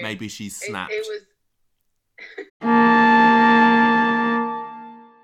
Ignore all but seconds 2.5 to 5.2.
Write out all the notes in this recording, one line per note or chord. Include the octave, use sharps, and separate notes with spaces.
A#3 A5